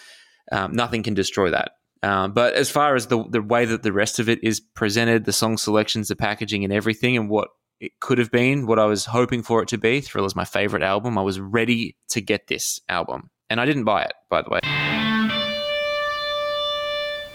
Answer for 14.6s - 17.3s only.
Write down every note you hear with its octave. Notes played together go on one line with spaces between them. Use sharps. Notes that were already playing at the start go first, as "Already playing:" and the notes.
D3 C5
A3
D5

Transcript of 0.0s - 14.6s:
um, nothing can destroy that. Um, but as far as the, the way that the rest of it is presented, the song selections, the packaging, and everything, and what it could have been, what I was hoping for it to be, Thriller's my favorite album. I was ready to get this album. And I didn't buy it, by the way.